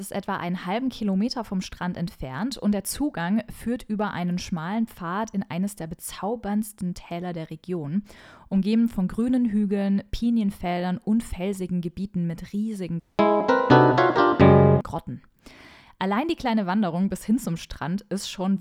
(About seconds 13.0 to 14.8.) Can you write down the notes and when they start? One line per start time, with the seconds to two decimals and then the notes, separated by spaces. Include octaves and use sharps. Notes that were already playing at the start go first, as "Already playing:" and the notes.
13.19 G#3 E4
13.48 C4 A#4 B4
13.70 C3 D4 D#4 F#4 A4 B4
13.98 F4 F#4 C#5 E5 F5
14.16 D4 F4 G4 A#4
14.40 F#2 C#3 G3 G#3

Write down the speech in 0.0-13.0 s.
ist etwa einen halben Kilometer vom Strand entfernt und der Zugang führt über einen schmalen Pfad in eines der bezauberndsten Täler der Region, umgeben von grünen Hügeln, Pinienfeldern und felsigen Gebieten mit riesigen